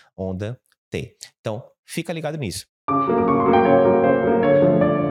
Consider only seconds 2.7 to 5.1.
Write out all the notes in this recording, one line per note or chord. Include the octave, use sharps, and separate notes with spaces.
C#3 D6
F#3 A#3
D6
C#3 C#6
C6
F#3 A#3
G5
C#3 C#5
F#3 A#3
C#3 C5
F#3 A#3
D3 C#5
F3 A3
D3 D5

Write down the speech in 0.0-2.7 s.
onda T. Então, Fica ligado nisso.